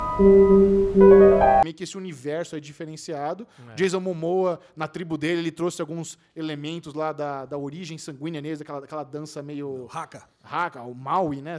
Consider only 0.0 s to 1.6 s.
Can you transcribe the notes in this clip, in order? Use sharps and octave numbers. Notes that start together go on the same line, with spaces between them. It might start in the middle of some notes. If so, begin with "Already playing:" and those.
Already playing: D#5 B5 D#6
G3
G3
G3
B4
C#5
D#5
E5
G5